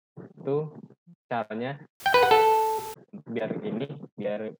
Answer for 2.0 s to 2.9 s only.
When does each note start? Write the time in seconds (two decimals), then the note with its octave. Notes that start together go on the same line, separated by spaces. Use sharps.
2.06 G5
2.14 B4
2.23 F#5
2.31 A4